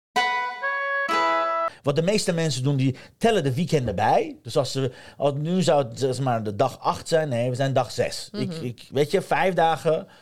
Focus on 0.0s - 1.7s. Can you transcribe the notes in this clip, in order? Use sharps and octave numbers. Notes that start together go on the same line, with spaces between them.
B4 F#5 B5
C#5
E4 G#4 B4 E5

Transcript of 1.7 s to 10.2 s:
Wat de meeste mensen doen, die tellen de weekenden bij. Dus als ze, als, nu zou het zeg maar de dag 8 zijn. Nee, we zijn dag 6. ik, mhm. ik, weet je, vijf dagen